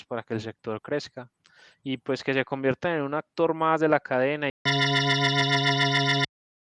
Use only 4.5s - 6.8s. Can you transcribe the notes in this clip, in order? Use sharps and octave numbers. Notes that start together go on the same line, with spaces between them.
C#3 F5 B5 A6 A#6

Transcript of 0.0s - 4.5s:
para que el sector crezca y pues que se conviertan en un actor más de la cadena